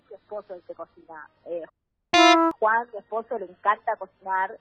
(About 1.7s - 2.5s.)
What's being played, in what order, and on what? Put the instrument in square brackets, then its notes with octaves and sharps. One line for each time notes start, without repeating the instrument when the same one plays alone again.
[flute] E4 [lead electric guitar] F4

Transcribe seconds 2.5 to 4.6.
Juan, mi esposo, le encanta cocinar,